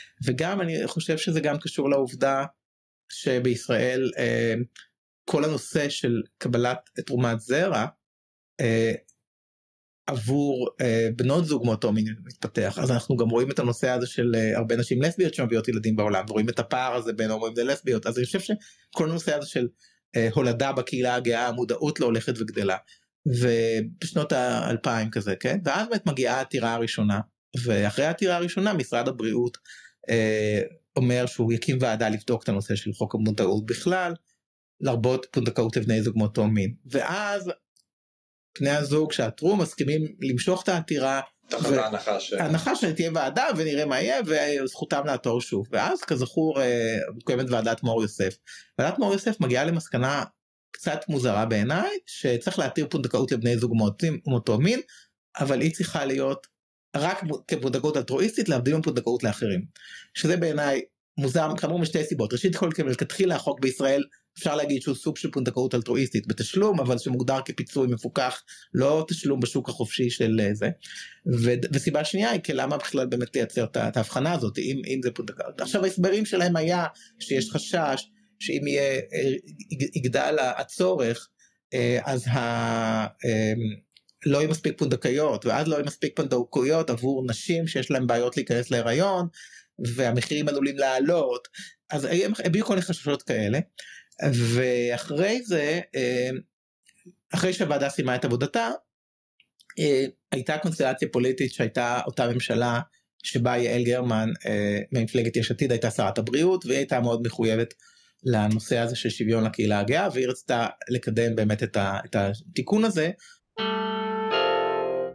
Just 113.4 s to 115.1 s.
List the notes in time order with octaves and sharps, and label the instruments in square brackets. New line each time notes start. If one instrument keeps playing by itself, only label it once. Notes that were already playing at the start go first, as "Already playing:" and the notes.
[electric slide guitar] G3 A3 [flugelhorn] A4
[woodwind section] C2 C3 F3 [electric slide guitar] G#4 A#4 F5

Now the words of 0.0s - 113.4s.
וגם אני חושב שזה גם קשור לעובדה שבישראל אה, כל הנושא של קבלת תרומת זרע אה, עבור אה, בנות זוג מאותו מין מתפתח. אז אנחנו גם רואים את הנושא הזה של אה, הרבה נשים לסביות שמביאות ילדים בעולם ורואים את הפער הזה בין הומואים ללסביות. אז אני חושב שכל הנושא הזה של אה, הולדה בקהילה הגאה המודעות לא הולכת וגדלה. ובשנות האלפיים כזה כן? ואז באמת מגיעה העתירה הראשונה ואחרי העתירה הראשונה משרד הבריאות אה, אומר שהוא יקים ועדה לבדוק את הנושא של חוק המודעות בכלל לרבות פונדקאות לבני זוג מאותו מין. ואז בני הזוג שעתרו מסכימים למשוך את העתירה. תחת ההנחה ש... ההנחה שתהיה ועדה ונראה מה יהיה וזכותם לעתור שוב ואז כזכור אה, מוקמת ועדת מור יוסף. ועדת מור יוסף מגיעה למסקנה קצת מוזרה בעיניי שצריך להתיר פונדקאות לבני זוג מאותו מין אבל היא צריכה להיות רק כפונדקאות אלטרואיסטית להבדיל מפונדקאות לאחרים שזה בעיניי מוזר כאמור משתי סיבות ראשית כל מלכתחילה החוק בישראל אפשר להגיד שהוא סוג של פונדקאות אלטרואיסטית בתשלום אבל שמוגדר כפיצוי מפוקח לא תשלום בשוק החופשי של אה, זה. ו, וסיבה שנייה היא כי למה בכלל באמת לייצר את ההבחנה הזאת אם, אם זה פונדקאות. עכשיו ההסברים שלהם היה שיש חשש שאם יהיה אה, יגדל הצורך אה, אז ה... לא יהיה מספיק פונדקאיות ואז לא יהיה מספיק פונדקאיות עבור נשים שיש להם בעיות להיכנס להיריון והמחירים עלולים לעלות אז הם הביעו כל מיני חששות כאלה. ואחרי זה אה, אחרי שהוועדה סיימה את עבודתה אה, הייתה קונסטלציה פוליטית שהייתה אותה ממשלה שבה יעל גרמן אה, ממפלגת יש עתיד הייתה שרת הבריאות והיא הייתה מאוד מחויבת לנושא הזה של שוויון לקהילה הגאה והיא רצתה לקדם באמת את, ה, את התיקון הזה